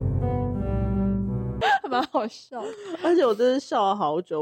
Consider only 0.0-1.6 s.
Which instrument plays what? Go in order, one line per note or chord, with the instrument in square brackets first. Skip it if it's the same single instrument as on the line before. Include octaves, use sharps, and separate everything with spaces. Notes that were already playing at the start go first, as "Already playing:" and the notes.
Already playing: [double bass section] G1 F2 C3
B3
B1 A2 G3
C2 B2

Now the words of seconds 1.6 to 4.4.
蛮好笑。而且我真是笑了好久。